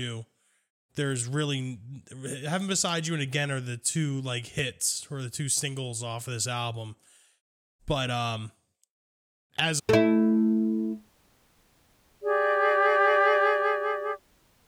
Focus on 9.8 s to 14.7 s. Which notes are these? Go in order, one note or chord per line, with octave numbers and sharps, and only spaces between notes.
A3 E4
G4 G#4 D5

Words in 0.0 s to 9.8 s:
You, there's really Heaven Beside You and Again are the two like hits or the two singles off of this album. But um as